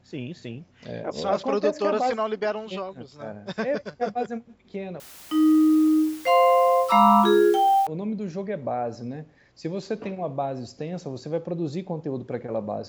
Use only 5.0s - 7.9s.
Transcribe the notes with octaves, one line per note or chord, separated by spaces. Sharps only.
D#4
C5 F5 C6
G#3 F5 A#5 B5 D6 E6
F4 G#4
G5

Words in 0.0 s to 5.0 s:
Sim, sim. É, São as produtoras que, que, não liberam os jogos, né? É, a base é muito pequena.